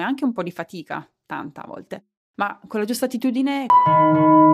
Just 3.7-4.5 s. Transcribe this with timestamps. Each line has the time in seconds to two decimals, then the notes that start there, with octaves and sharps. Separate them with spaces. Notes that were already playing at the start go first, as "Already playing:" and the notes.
Already playing: B5
3.86 D#3
4.14 D#3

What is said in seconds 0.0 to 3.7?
anche un po' di fatica, tanta a volte. Ma con la giusta attitudine e